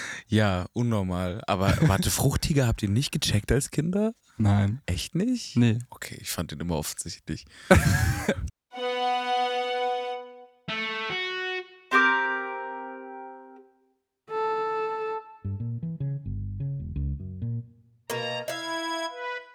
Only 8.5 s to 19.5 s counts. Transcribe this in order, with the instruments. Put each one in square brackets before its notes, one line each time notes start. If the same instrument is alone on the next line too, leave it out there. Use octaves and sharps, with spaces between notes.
[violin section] B3 F#5
[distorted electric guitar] A3
F#4
[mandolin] C4 G4 A#4 D6
[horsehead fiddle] A4
[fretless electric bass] G2
A#2
E3
C#3
G1
C#3
E1
C#2
F#2
A#2
[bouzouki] B2 A#3 [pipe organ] A#5
[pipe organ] E4 G#6 [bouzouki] E5 F5
[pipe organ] B4